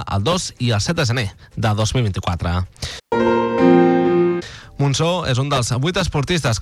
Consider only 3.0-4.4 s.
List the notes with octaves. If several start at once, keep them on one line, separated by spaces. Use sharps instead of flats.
A#2 A#4
C5
A#4
F3 C4
F3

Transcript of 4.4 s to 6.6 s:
Monsó és un dels vuit esportistes